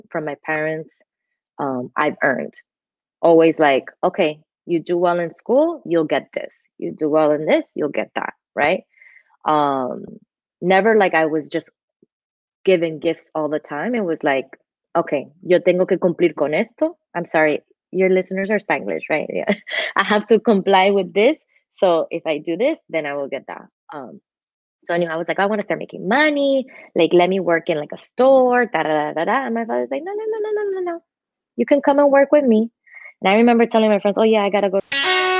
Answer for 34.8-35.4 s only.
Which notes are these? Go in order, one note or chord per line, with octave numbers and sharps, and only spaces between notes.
C#4
D#4 F#4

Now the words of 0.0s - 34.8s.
from my parents, um, I've earned. Always like, okay, you do well in school, you'll get this. You do well in this, you'll get that, right? Um, never like I was just given gifts all the time. It was like, okay, yo tengo que cumplir con esto. I'm sorry, your listeners are Spanglish, right? Yeah. I have to comply with this. So if I do this, then I will get that. Um, so anyway, I was like, I want to start making money. Like, let me work in like a store. Da, da, da, da, And my father's like, no, no, no, no, no, no, no. You can come and work with me. And I remember telling my friends, oh yeah, I gotta go